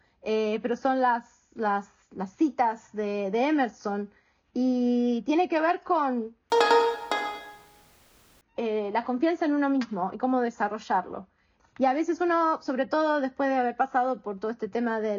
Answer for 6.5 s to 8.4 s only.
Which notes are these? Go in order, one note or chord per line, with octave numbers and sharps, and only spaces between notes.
A#4
G#4
A#4
G#4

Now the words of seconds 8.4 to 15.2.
eh, la confianza en uno mismo y cómo desarrollarlo. Y a veces uno, sobre todo después de haber pasado por todo este tema de